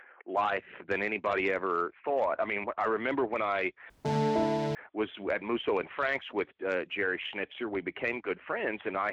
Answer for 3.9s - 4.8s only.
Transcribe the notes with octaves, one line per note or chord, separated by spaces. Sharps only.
D3 A3
E4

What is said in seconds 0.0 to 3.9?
life than anybody ever thought. I mean, I remember when I